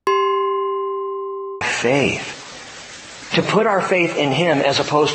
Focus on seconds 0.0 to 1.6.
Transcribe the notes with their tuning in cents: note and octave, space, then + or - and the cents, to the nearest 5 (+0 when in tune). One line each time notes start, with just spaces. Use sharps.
G4 +0 C6 +0